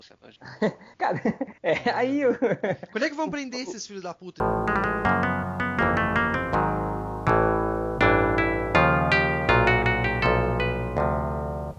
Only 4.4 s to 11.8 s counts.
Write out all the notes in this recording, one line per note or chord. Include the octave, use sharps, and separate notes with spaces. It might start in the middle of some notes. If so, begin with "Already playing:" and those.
Already playing: A1 A2 F3
G#3
G3
G#3
F#2 C#3 F3 A#3
B3
B3
G1 F2 C#3 E3 A#3
A3
A#3
C4
G#1 G#2 D#3 F#3
A1 A2 E3
A1 G2 E3 D4
E4
D#2 C#3 F3 F4
G4
B1 A#2 F#3 F4
F#4
F#4
G4
B1 A#2 F3 A4
B4
D2 C3 F3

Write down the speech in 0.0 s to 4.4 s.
sabe? Cara, é, aí eu- Quando é que vão prender esses filhos da puta?